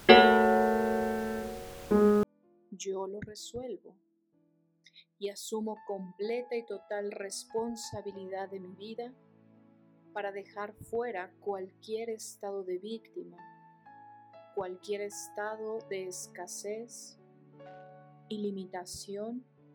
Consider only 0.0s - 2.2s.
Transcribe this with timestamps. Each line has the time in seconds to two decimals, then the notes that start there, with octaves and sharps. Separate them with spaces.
0.09 A3 F#4 A#4 C#5 F#5
1.91 G#3